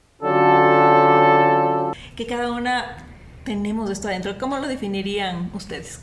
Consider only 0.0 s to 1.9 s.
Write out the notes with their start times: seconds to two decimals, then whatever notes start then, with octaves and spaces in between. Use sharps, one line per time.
0.22 D3 F#3 C#4 F4 G4 A4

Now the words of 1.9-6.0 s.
que cada una tenemos esto adentro? ¿Cómo lo definirían ustedes?